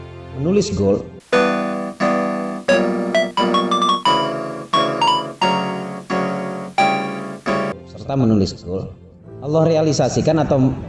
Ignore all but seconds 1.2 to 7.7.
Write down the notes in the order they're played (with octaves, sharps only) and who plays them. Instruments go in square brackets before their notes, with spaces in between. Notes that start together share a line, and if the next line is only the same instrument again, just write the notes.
[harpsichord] G2 E3 B3 D4 [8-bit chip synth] B4
[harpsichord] G2 E3 B3 D4
[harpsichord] B1 A#2 G3 [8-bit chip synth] C#5
[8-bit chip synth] E5
[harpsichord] B1 A#2 G3 [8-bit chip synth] B5
[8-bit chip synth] C#6
D6
D6
C#6
[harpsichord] D2 C#3 E3 [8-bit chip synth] B5
[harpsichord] D2 C#3 E3 [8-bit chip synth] C#6
[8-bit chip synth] A#5
B5
[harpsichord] D2 C#3 F#3 C#4 [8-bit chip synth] A#5
[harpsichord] D2 C#3 F#3 C#4
[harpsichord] D2 C#3 G3 C#4 E4 [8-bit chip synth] G5
[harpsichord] D2 C#3 G3 C#4 E4